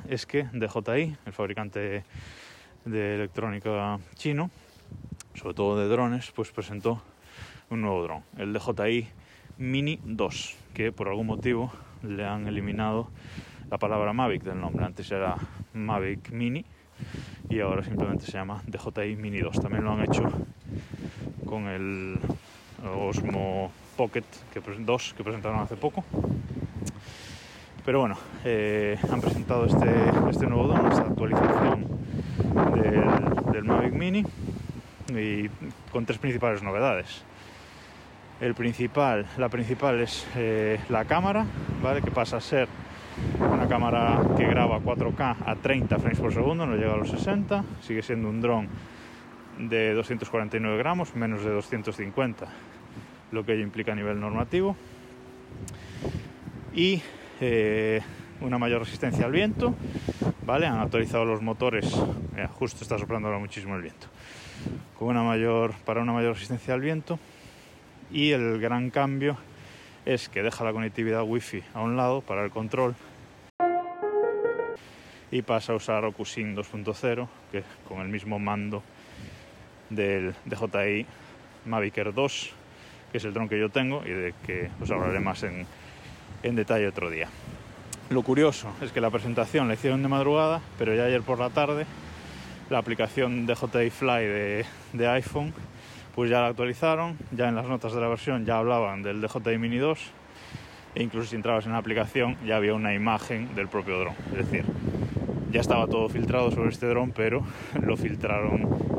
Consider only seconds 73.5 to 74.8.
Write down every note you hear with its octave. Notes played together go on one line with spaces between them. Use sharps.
F4
G#4
A#4
A#4
A#4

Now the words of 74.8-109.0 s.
y pasa a usar OcuSync 2.0 que con el mismo mando del DJI Mavic Air 2 que es el dron que yo tengo y de que os hablaré más en, en detalle otro día. Lo curioso es que la presentación la hicieron de madrugada, pero ya ayer por la tarde la aplicación DJI Fly de, de iPhone pues ya la actualizaron, ya en las notas de la versión ya hablaban del DJI Mini 2 e incluso si entrabas en la aplicación ya había una imagen del propio dron. Es decir, ya estaba todo filtrado sobre este dron, pero lo filtraron